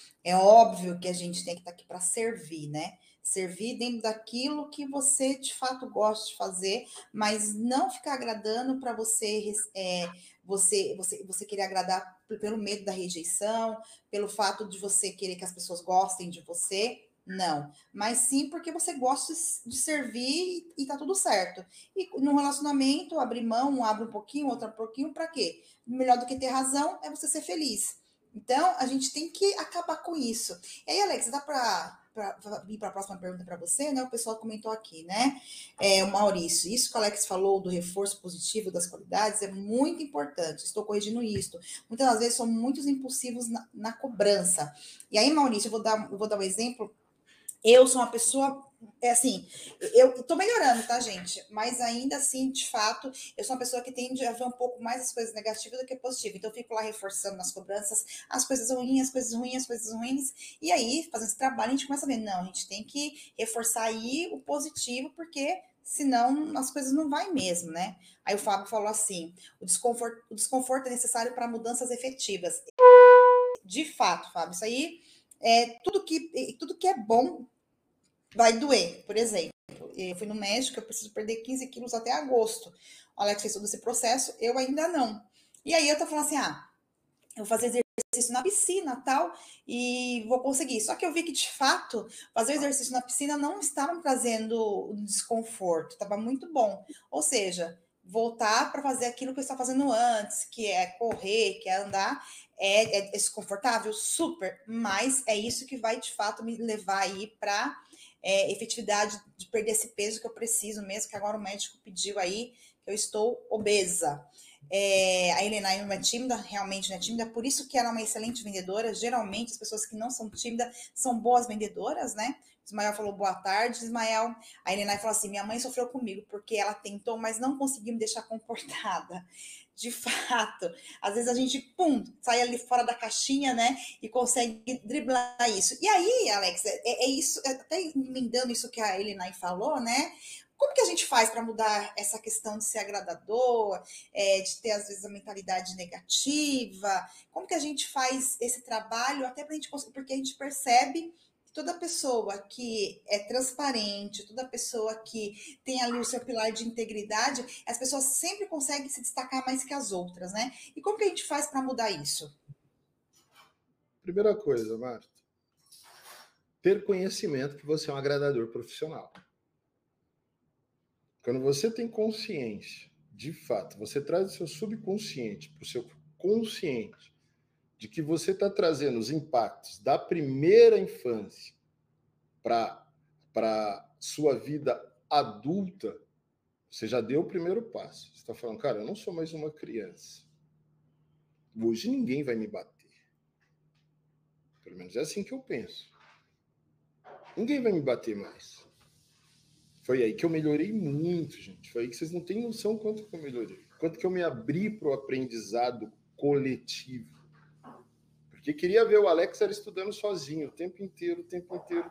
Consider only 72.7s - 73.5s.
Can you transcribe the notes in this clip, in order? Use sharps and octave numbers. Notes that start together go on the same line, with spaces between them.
B4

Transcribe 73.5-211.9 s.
De fato, Fábio, isso aí é tudo que, tudo que é bom vai doer, por exemplo. Eu fui no médico, eu preciso perder 15 quilos até agosto. O Alex fez todo esse processo, eu ainda não. E aí eu tô falando assim, ah, eu vou fazer exercício na piscina tal, e vou conseguir. Só que eu vi que, de fato, fazer exercício na piscina não estava me trazendo desconforto, estava muito bom. Ou seja, voltar para fazer aquilo que eu estava fazendo antes, que é correr, que é andar, é, é desconfortável, super, mas é isso que vai, de fato, me levar aí para é, efetividade de perder esse peso que eu preciso mesmo, que agora o médico pediu aí, que eu estou obesa. É, a Helena não é tímida, realmente não é tímida, por isso que ela é uma excelente vendedora. Geralmente, as pessoas que não são tímidas são boas vendedoras, né? Ismael falou boa tarde, Ismael. A Helena falou assim: minha mãe sofreu comigo porque ela tentou, mas não conseguiu me deixar comportada. De fato, às vezes a gente, pum, sai ali fora da caixinha, né? E consegue driblar isso. E aí, Alex, é, é isso, é até emendando isso que a Helena falou, né? Como que a gente faz para mudar essa questão de ser agradador, é, de ter às vezes a mentalidade negativa? Como que a gente faz esse trabalho até para a gente conseguir, porque a gente percebe toda pessoa que é transparente, toda pessoa que tem ali o seu pilar de integridade, as pessoas sempre conseguem se destacar mais que as outras, né? E como que a gente faz para mudar isso? Primeira coisa, Marta, ter conhecimento que você é um agradador profissional. Quando você tem consciência, de fato, você traz o seu subconsciente para o seu consciente de que você está trazendo os impactos da primeira infância para sua vida adulta, você já deu o primeiro passo. Você está falando, cara, eu não sou mais uma criança. Hoje ninguém vai me bater. Pelo menos é assim que eu penso. Ninguém vai me bater mais. Foi aí que eu melhorei muito, gente. Foi aí que vocês não têm noção quanto que eu melhorei. Quanto que eu me abri para o aprendizado coletivo. Porque queria ver o Alex era estudando sozinho o tempo inteiro, o tempo inteiro, o